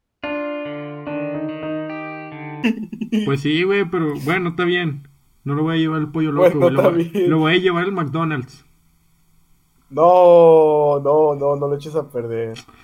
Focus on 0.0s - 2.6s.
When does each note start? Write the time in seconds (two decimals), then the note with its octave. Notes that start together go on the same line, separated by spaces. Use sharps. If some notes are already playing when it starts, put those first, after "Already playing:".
0.23 D4 F4
0.65 D3
1.07 D#3 D4
1.35 D#4
1.49 D#3
1.63 D#4
1.90 G4
2.32 D3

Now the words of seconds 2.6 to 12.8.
Pues sí, güey, pero bueno, está bien. No lo voy a llevar el pollo loco, Bueno, güey. Lo, voy- lo voy a llevar al McDonald's. no, no, no, no lo eches a perder.